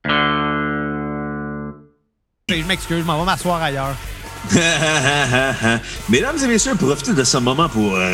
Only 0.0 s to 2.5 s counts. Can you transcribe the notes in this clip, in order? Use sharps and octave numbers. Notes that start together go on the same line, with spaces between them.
D2 D3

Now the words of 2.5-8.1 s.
Je m'excuse, je m'en vais m'asseoir ailleurs. Mesdames et messieurs, profitez de ce moment pour